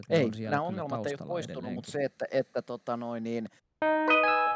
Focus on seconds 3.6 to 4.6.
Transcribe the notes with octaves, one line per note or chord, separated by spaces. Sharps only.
D#4
B4 D#5
G#5 E6